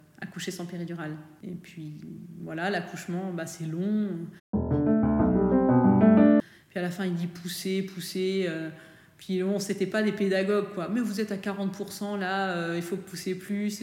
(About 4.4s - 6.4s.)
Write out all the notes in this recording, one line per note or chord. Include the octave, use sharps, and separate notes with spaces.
E1
D3
A3
D2
B1
G3
C4
B2
G2
A3
D4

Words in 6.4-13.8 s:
Puis à la fin, il dit pousser, pousser. Puis bon, c'était pas des pédagogues, quoi. Mais vous êtes à 40%, là, euh, il faut pousser plus.